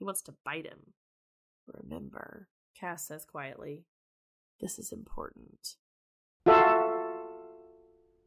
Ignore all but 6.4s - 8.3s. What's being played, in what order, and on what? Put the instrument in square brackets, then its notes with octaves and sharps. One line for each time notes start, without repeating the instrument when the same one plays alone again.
[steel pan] F4 F#4 A4 E5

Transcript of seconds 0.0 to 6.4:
wants to bite him. Remember, Cass says quietly, this is important.